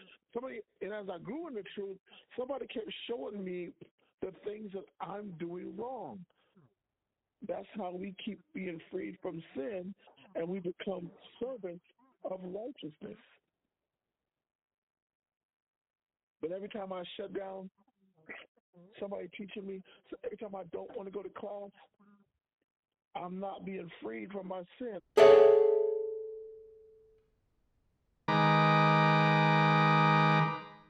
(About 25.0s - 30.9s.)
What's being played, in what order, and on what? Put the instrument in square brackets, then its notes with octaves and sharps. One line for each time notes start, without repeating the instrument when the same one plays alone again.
[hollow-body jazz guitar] G#4 A4 C#5 D5 E5 F#5
[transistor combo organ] D#3 G#3 B4 A#5 D6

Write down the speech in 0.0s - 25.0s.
Somebody, and as I grew in the truth, somebody kept showing me the things that I'm doing wrong. That's how we keep being freed from sin, and we become servants of righteousness. But every time I shut down, somebody teaching me, so every time I don't want to go to class, I'm not being freed from my sin.